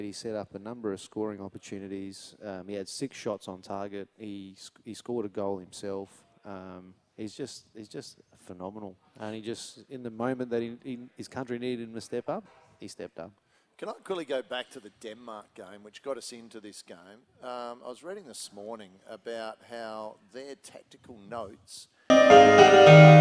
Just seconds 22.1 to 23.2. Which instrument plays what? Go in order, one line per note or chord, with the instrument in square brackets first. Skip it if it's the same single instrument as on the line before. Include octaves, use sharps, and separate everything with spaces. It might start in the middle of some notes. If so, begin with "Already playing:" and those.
Already playing: [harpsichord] C4 [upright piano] D5 D#5
[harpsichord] G#2 [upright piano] F5
[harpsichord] G3 [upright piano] F#5
[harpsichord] D#3